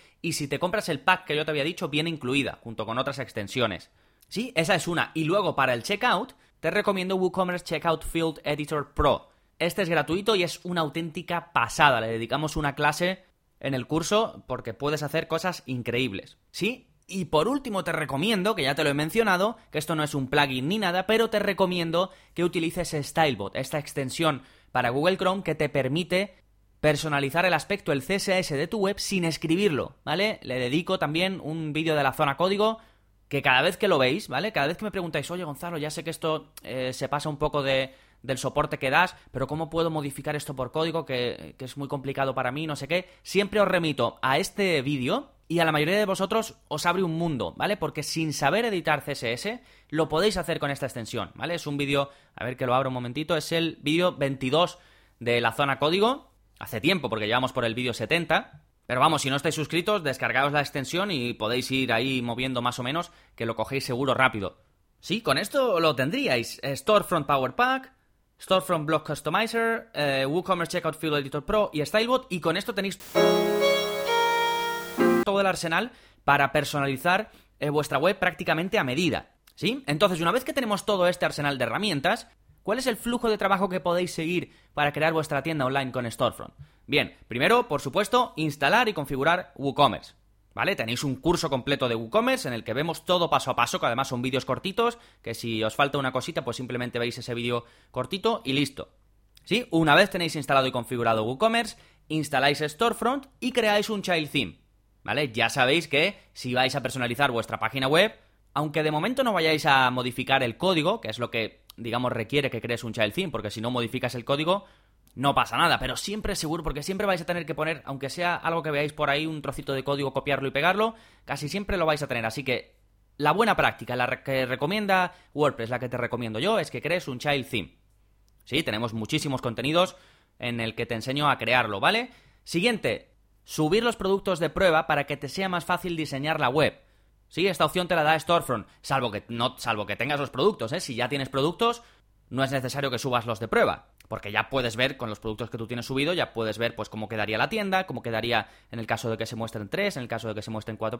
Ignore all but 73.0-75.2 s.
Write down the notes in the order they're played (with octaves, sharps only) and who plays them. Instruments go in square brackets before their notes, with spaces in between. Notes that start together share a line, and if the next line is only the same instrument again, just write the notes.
[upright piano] F3 G#3 E4 [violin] C#5
[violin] C#5
A#4
[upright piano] A#2 F3 C4 G4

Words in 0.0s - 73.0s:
Y si te compras el pack que yo te había dicho, viene incluida, junto con otras extensiones. Sí, esa es una. Y luego para el checkout, te recomiendo WooCommerce Checkout Field Editor Pro. Este es gratuito y es una auténtica pasada. Le dedicamos una clase en el curso porque puedes hacer cosas increíbles. ¿Sí? Y por último te recomiendo, que ya te lo he mencionado, que esto no es un plugin ni nada, pero te recomiendo que utilices Stylebot, esta extensión para Google Chrome que te permite personalizar el aspecto, el CSS de tu web sin escribirlo, ¿vale? Le dedico también un vídeo de la zona código que cada vez que lo veis, ¿vale? Cada vez que me preguntáis, oye Gonzalo, ya sé que esto eh, se pasa un poco de, del soporte que das, pero ¿cómo puedo modificar esto por código? Que, que es muy complicado para mí, no sé qué. Siempre os remito a este vídeo y a la mayoría de vosotros os abre un mundo, ¿vale? Porque sin saber editar CSS, lo podéis hacer con esta extensión, ¿vale? Es un vídeo, a ver que lo abro un momentito, es el vídeo 22 de la zona código, hace tiempo porque llevamos por el vídeo 70, pero vamos, si no estáis suscritos, descargaos la extensión y podéis ir ahí moviendo más o menos, que lo cogéis seguro rápido. Sí, con esto lo tendríais. Storefront Power Pack, Storefront Block Customizer, eh, WooCommerce Checkout Field Editor Pro y Stylebot, y con esto tenéis